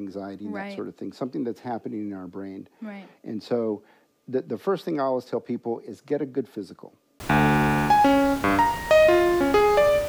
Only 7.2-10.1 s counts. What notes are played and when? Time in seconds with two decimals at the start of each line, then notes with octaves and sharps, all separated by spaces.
7.29 D2
7.90 G#5
8.04 C#4
8.44 G2
8.59 A#5
8.91 D#5
9.08 F4
9.41 C#4
9.54 G#4
9.77 D5